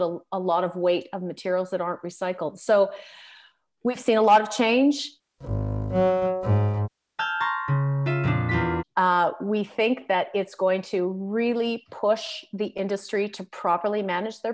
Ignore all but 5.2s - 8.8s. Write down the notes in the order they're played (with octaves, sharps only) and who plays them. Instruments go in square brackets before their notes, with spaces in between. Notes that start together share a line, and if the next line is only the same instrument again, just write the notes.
[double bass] G#1
F#3
G#2
[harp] G#5 A5 E6 F6 G6 G#6
A#5 C6 C#6 A6
C#3
F4 E5 D#7
F2 A#2 C4 D4
E2 F4 B6